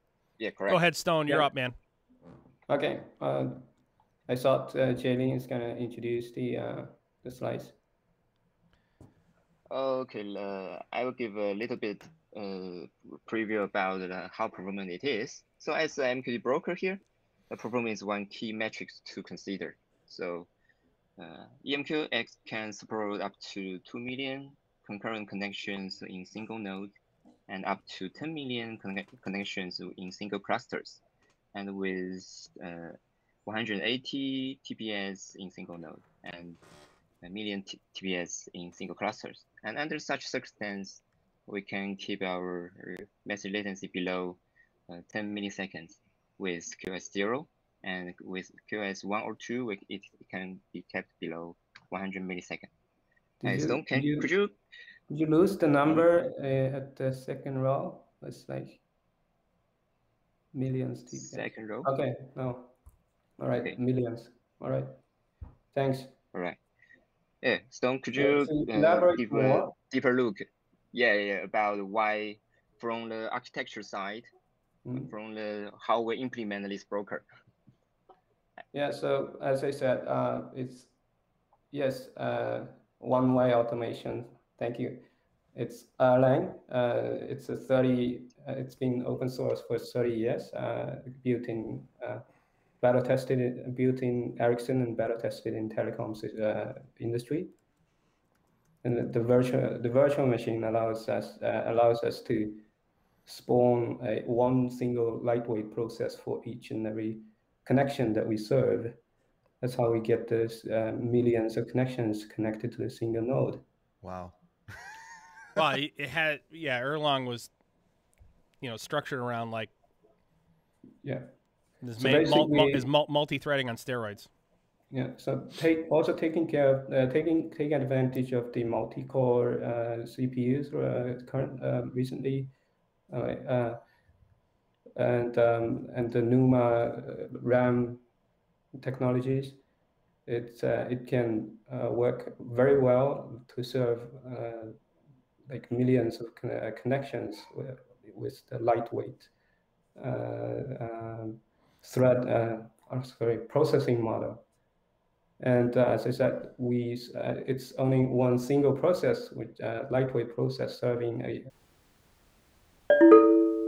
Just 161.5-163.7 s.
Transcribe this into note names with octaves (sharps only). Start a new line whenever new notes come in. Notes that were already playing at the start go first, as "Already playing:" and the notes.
D5
E4
A4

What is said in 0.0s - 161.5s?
Yeah, correct. Go ahead, Stone. You're yeah. up, man. Okay. Uh, I thought uh, Jalen is gonna introduce the uh, the slides. Okay, uh, I will give a little bit uh, preview about uh, how performant it is. So as an MQTT broker here, the performance is one key metric to consider. So uh, EMQX can support up to 2 million concurrent connections in single node and up to 10 million conne connections in single clusters and with uh, 180 TPS in single node and a million TPS in single clusters. And under such circumstance, we can keep our message latency below uh, 10 milliseconds with QoS0 and with QoS1 or 2 it, it can be kept below 100 milliseconds. Did you, Stone, can, you, could you did you lose the number uh, at the second row? It's like Millions TPS. Second row. Okay, no. All right, Okay. millions. All right. Thanks. All right. Yeah, Stone, could you to uh, elaborate give a more? deeper look? Yeah, yeah, about why from the architecture side, Mm. from the how we implement this broker. Yeah, so as I said, uh, it's yes, uh, one-way automation. Thank you. It's Erlang. Uh, it's a 30. Uh, it's been open source for 30 years. Uh, built in, uh, beta tested, built in Ericsson and beta tested in telecoms uh, industry. And the, the virtual the virtual machine allows us uh, allows us to spawn a one single lightweight process for each and every connection that we serve. That's how we get those uh, millions of connections connected to a single node. Wow. well, it it had yeah. Erlang was, you know, structured around like Yeah, this So main, mul- mul- is multi-threading on steroids. Yeah. So take also taking care of uh, taking taking advantage of the multi-core uh, CPUs uh, current uh, recently, uh, uh, and um, and the NUMA uh, RAM technologies. Uh, it can work very well to serve like millions of con- connections with, with the lightweight um, thread, uh, sorry, processing model. And uh, as I said, we uh, it's only one single process, with uh, lightweight process serving a